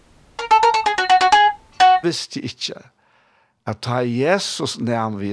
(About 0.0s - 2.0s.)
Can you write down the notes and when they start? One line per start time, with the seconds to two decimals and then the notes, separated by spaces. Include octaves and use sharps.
0.39 A#4
0.51 A4
0.63 A#4
0.74 A4
0.86 G#4
0.98 F#4
1.10 F#4
1.21 F#4
1.32 G#4
1.80 F#4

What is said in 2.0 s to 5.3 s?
visste ikke at ta Jesus nærm vi